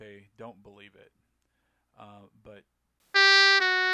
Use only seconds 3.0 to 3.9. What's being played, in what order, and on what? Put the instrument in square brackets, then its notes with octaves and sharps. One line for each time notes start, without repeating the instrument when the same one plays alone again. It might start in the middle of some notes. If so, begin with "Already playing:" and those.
[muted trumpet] G4
F#4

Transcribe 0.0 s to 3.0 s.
they don't believe it. Uh, but